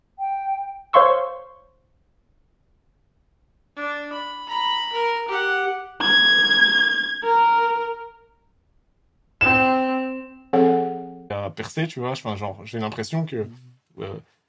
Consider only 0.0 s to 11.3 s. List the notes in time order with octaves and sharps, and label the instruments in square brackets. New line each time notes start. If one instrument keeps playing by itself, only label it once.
[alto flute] G5
[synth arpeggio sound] C5 C#5 F5 C6 C#6 E6
[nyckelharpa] D4
B5
A#5 B5
A#4
G4 F#5
[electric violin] G#6
A#4
[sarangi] C4 [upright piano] E7
[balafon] F3 C4 G#4 A4 C#5 F#5